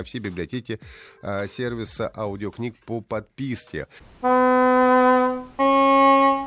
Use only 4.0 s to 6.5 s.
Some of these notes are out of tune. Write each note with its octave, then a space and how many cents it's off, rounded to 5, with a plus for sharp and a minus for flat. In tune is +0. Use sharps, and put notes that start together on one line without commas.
B3 +45
C#4 -25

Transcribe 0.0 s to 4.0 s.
всей библиотеке э, сервиса аудиокниг по подписке.